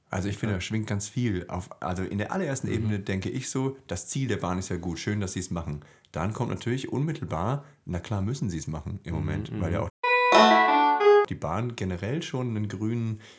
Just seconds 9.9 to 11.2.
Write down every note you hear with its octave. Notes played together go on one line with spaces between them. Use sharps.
B4
A3 F#4
E4
D4
G#4